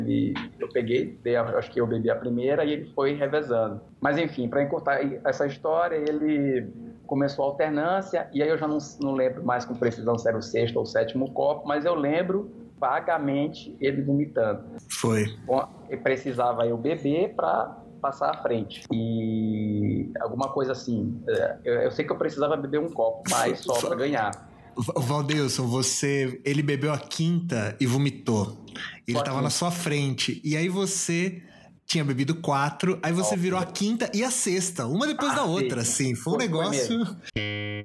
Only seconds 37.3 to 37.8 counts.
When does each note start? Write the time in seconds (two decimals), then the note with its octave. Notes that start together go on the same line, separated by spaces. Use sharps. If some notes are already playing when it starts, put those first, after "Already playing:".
37.36 G#2